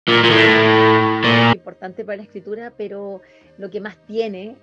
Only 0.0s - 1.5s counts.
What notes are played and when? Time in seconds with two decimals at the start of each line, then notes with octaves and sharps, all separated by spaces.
0.08 A#2
0.24 A#2
0.31 A2
1.24 A#2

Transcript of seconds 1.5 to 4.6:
importante para la escritura, pero lo que más tiene